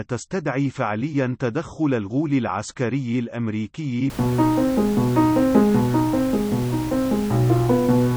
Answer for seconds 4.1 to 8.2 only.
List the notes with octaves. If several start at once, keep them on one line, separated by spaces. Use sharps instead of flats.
B2
D#4
C4
G#3
B2
D#4
C4
G#3
B2
D#4
C4
G#3
B2
D#4
C4
G#3
B1
F4
B3
B2